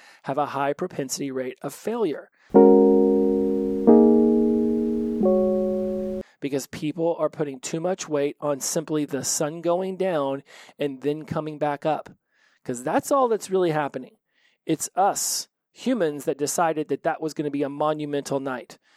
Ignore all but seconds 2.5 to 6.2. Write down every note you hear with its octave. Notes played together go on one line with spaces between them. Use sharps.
G#3 C#4 F#4 A#4
A#3 D#4 G#4
G#3 F#4 C#5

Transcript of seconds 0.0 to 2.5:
have a high propensity rate of failure